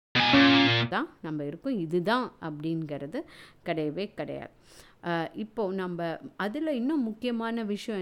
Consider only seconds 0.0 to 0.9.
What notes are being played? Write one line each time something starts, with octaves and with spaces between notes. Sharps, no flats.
B2 G#5
A#2 C#4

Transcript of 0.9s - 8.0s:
தான் நம்ம இருக்கோம். இதுதான் அப்படிங்கிறது கிடையவே கிடையாது. இப்போது இப்போ நம்ம அதில் இன்னும் முக்கியமான விஷயம்